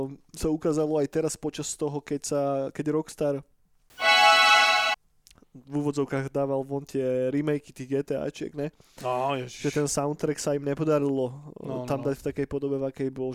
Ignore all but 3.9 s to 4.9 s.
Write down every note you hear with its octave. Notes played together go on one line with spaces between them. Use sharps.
E5 F#5 G#5 C#6 E6 F#6